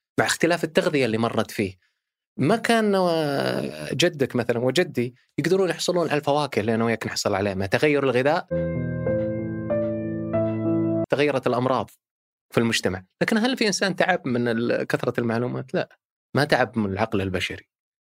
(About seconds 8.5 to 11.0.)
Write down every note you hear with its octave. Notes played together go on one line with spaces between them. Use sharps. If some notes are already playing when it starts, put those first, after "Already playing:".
Already playing: E2 C5
B2
A2 C5
E3
A2 D5
E3
A2 E5
E3